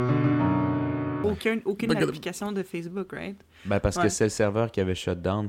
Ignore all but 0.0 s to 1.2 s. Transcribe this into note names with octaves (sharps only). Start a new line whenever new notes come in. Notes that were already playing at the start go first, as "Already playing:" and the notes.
Already playing: B2
D3
D3
F#2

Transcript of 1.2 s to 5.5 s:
aucun, aucune application de Facebook, right? Ben, parce Ouais. que c'est le serveur qui avait shut down.